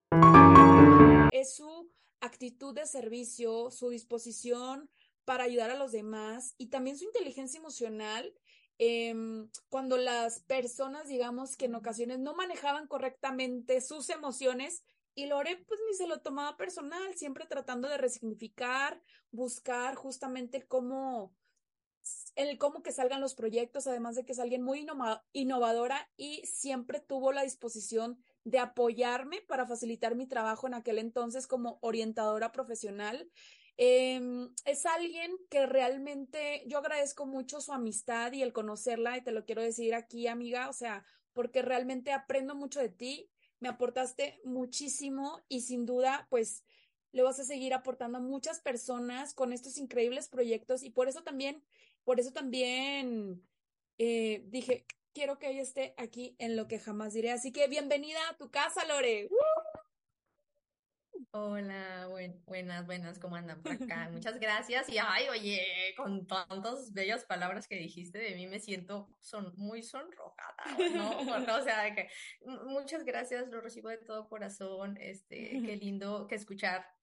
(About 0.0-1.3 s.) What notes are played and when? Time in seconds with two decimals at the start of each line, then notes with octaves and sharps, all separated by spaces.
0.12 E3
0.22 C#6
0.34 F#2 D6
0.55 F#2 C#6
0.78 D3
0.99 D2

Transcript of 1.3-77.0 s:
es su actitud de servicio, su disposición para ayudar a los demás y también su inteligencia emocional. Em, cuando las personas, digamos que en ocasiones no manejaban correctamente sus emociones, y Lore, pues ni se lo tomaba personal, siempre tratando de resignificar, buscar justamente cómo, el cómo que salgan los proyectos, además de que es alguien muy innovadora y siempre tuvo la disposición de apoyarme para facilitar mi trabajo en aquel entonces como orientadora profesional. Em, es alguien que realmente yo agradezco mucho su amistad y el conocerla y te lo quiero decir aquí, amiga, o sea, porque realmente aprendo mucho de ti me aportaste muchísimo y sin duda, pues le vas a seguir aportando a muchas personas con estos increíbles proyectos y por eso también, por eso también eh, dije, quiero que ella esté aquí en lo que jamás diré. Así que bienvenida a tu casa, Lore. Hola, buenas, buenas, ¿cómo andan por acá? Muchas gracias. Y ay, oye, con tantas bellas palabras que dijiste de mí me siento son, muy sonrojada, ¿no? o sea, que muchas gracias, lo recibo de todo corazón. Este, qué lindo que escuchar